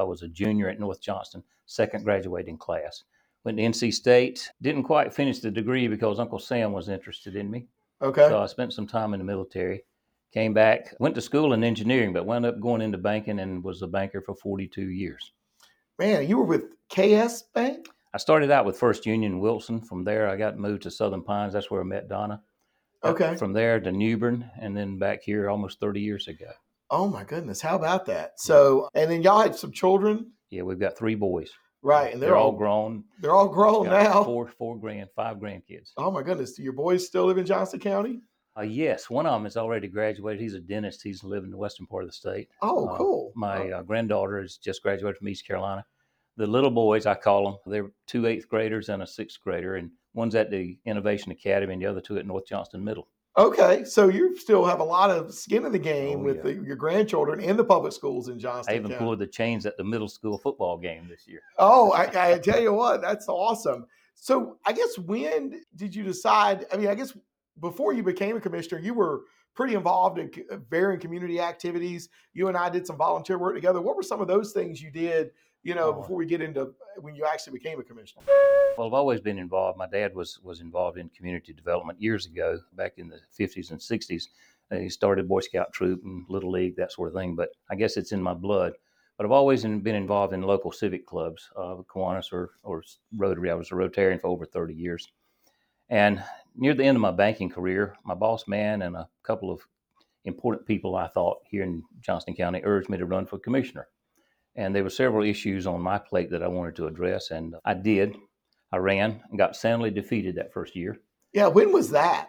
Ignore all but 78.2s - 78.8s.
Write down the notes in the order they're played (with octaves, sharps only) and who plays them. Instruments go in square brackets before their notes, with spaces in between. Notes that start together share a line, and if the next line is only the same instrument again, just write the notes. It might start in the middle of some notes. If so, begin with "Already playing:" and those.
[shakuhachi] C#5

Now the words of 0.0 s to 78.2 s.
I was a junior at North Johnston, second graduating class. Went to NC State. Didn't quite finish the degree because Uncle Sam was interested in me. Okay. So I spent some time in the military. Came back, went to school in engineering, but wound up going into banking and was a banker for 42 years. Man, you were with KS Bank? I started out with First Union Wilson. From there, I got moved to Southern Pines. That's where I met Donna. Uh, okay. From there to New Bern, and then back here almost 30 years ago. Oh my goodness! How about that? So, and then y'all had some children. Yeah, we've got three boys. Right, and they're, they're all, all, grown. They're all grown now. Four, four grand, five grandkids. Oh my goodness! Do your boys still live in Johnston County? Uh, yes, one of them has already graduated. He's a dentist. He's living in the western part of the state. Oh, uh, cool. My uh, granddaughter has just graduated from East Carolina. The little boys, I call them, they're two eighth graders and a sixth grader, and one's at the Innovation Academy and the other two at North Johnston Middle. Okay, so you still have a lot of skin in the game oh, with yeah. the, your grandchildren in the public schools in Johnston. I even County. pulled the chains at the middle school football game this year. Oh, I, I tell you what, that's awesome. So, I guess when did you decide? I mean, I guess before you became a commissioner, you were pretty involved in uh, varying community activities. You and I did some volunteer work together. What were some of those things you did? You know, oh. before we get into uh, when you actually became a commissioner.